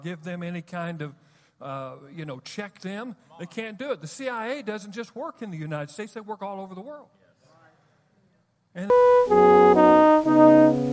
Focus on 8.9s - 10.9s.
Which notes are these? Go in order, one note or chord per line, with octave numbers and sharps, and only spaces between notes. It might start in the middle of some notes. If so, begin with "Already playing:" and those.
Already playing: B4
F#2 F#3 B3 G#4
D#4
C#3 B3 D#4